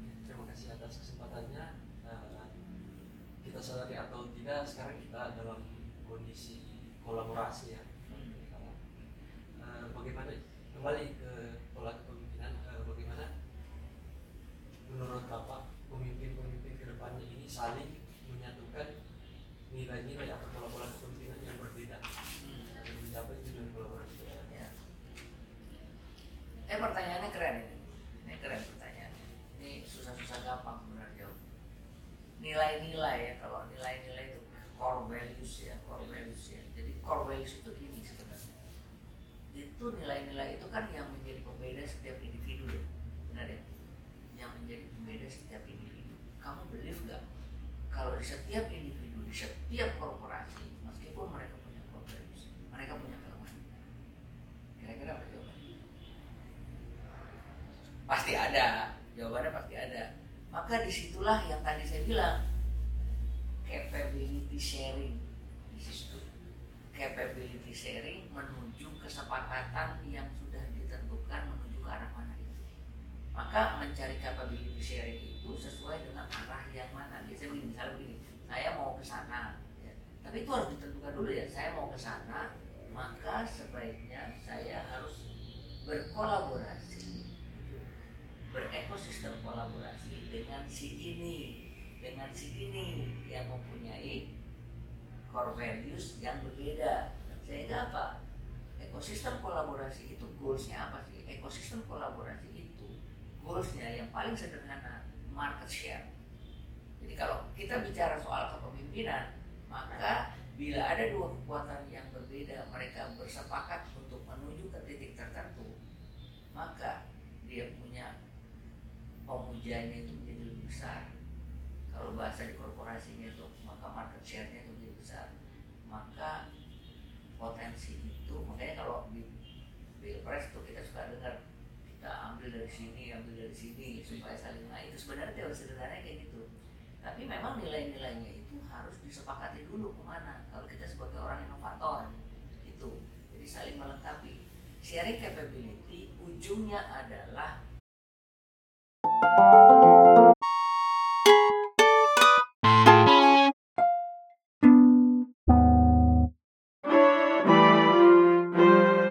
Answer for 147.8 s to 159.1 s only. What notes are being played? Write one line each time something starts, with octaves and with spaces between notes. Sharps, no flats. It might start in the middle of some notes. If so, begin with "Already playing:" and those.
A5
F5
G3
A4
C4
F3
F5
A#3
A#5 C#6
G#4 B5
A4 D5 D6
B4 D#6
A2 A4 C6
F4 G#4 G5 A5
C#4 B5
G#5
F5
B3 D4
D#2 G#2 B3
D4 E4 C#5
E3 G3 A3 D5 B5
F3 F4
F3 G3 F4 C5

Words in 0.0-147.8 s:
Terima kasih atas kesempatannya. Nah, kita sadari atau tidak sekarang kita dalam kondisi kolaborasi ya. Eh, bagaimana kembali ke pola kepemimpinan? eh, bagaimana menurut bapak pemimpin-pemimpin ke depannya ini saling menyatukan nilai-nilai atau pola-pola kepemimpinan yang berbeda dan mencapai tujuan kolaborasi. Ya. Eh pertanyaannya keren ini. Ini keren pertanyaannya. Ini susah-susah gampang sebenarnya jawab. Nilai-nilai ya kalau nilai-nilai itu core values ya, core values ya. Jadi core values itu gini sebenarnya. Itu nilai-nilai itu kan yang menjadi pembeda setiap individu ya. Benar ya? Yang menjadi pembeda setiap individu. Kamu believe gak? Kalau di setiap individu, di setiap korporasi, meskipun mereka punya values, mereka punya kelemahan. Kira-kira apa jawabannya? Pasti ada, jawabannya pasti ada. Maka di situlah yang tadi saya bilang capability sharing. Capability sharing menuju kesepakatan yang sudah ditentukan menuju ke arah mana itu. Maka mencari capability sharing itu sesuai dengan arah yang mana. Biasanya misalnya begini, saya mau ke sana, ya. tapi itu harus ditentukan dulu ya. Saya mau ke sana, maka sebaiknya saya harus berkolaborasi berekosistem kolaborasi dengan si ini dengan si ini yang mempunyai core values yang berbeda. Sehingga apa? Ekosistem kolaborasi itu goalsnya apa sih? Ekosistem kolaborasi itu goalsnya yang paling sederhana market share. Jadi kalau kita bicara soal kepemimpinan maka bila ada dua kekuatan yang berbeda mereka bersepakat untuk menuju ke titik tertentu maka dia punya pemujanya itu menjadi lebih besar. Kalau bahasa di korporasinya itu maka market share-nya itu besar. Maka potensi itu makanya kalau di pilpres itu kita suka dengar kita ambil dari sini ambil dari sini supaya saling naik. Itu sebenarnya teori sederhananya kayak gitu. Tapi memang nilai-nilainya itu harus disepakati dulu ke mana. Kalau kita sebagai orang inovator itu jadi saling melengkapi. Sharing capability ujungnya adalah